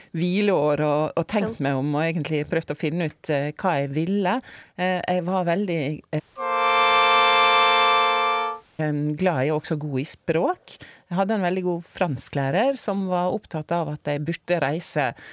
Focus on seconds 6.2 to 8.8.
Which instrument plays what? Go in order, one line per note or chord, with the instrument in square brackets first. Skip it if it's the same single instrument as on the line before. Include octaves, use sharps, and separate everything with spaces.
[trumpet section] A#3 A4 C5 D6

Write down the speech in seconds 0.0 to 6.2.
hvileår og, og, tenkt meg om og egentlig prøvd å finne ut uh, hva jeg ville. jeg var veldig